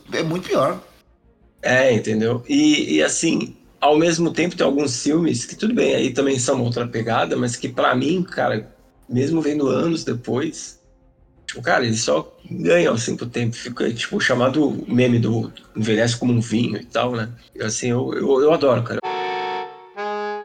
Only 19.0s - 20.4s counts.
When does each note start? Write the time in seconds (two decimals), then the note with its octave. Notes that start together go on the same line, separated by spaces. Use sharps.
19.04 F#4 A4 A#4
19.97 G#3 G#4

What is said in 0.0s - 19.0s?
é muito pior. É, entendeu? E, e, assim, ao mesmo tempo tem alguns filmes que tudo bem, aí também são outra pegada, mas que pra mim, cara, mesmo vendo anos depois, cara, eles só ganham assim pro tempo. Fica, tipo, chamado meme do envelhece como um vinho e tal, né? E, assim, eu, eu, eu adoro, cara.